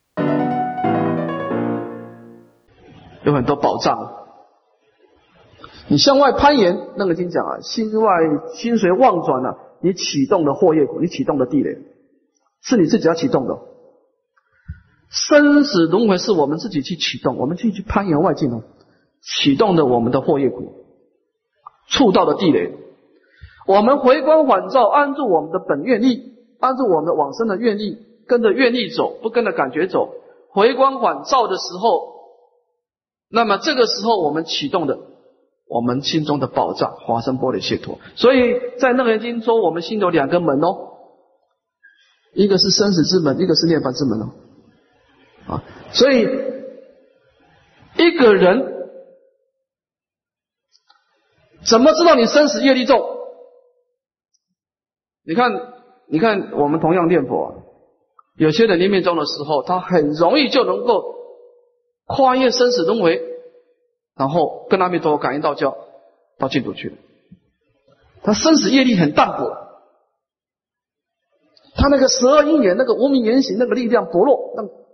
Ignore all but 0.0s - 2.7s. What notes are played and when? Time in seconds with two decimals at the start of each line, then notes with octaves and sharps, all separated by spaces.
0.17 D3 F#3 B3 D4 D#5
0.28 E5
0.39 F#5
0.51 F#5
0.77 F#5
0.84 A2 E3 G3 B3 F5
0.95 D#5
1.05 D#5
1.17 D5
1.28 C#5
1.40 C#5
1.50 A#2 F3 A#3 D4 A4